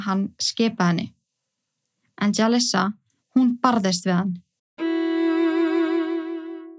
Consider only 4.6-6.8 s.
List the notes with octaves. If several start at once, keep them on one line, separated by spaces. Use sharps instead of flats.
E4 F#4